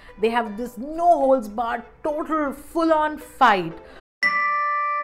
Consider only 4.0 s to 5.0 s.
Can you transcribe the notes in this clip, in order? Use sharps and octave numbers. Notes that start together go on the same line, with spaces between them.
D5 B6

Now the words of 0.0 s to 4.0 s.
they have this no holds barred total full on fight